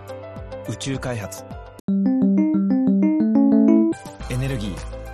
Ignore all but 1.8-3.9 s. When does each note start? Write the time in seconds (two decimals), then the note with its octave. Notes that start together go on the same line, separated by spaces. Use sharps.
1.88 G3
2.06 C4
2.22 G3
2.38 D#4
2.54 G3
2.71 C4
2.87 G3
3.03 D#4
3.20 A3
3.35 C#4
3.52 A3
3.68 E4